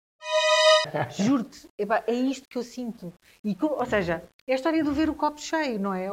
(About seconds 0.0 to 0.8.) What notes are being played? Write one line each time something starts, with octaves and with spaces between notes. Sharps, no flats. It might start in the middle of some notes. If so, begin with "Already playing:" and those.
D#5 B5 D#6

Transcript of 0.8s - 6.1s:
Juro-te, é isto que eu sinto. E, ou seja, é a história de ver o copo cheio, não é?